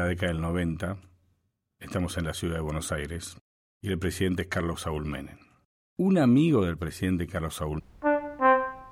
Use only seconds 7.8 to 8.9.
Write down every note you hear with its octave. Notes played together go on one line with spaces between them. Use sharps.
D4
C4